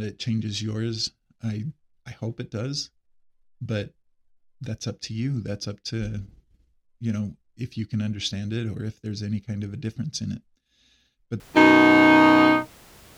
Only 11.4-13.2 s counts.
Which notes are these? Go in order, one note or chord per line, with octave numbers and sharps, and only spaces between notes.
F#2 B2 D#4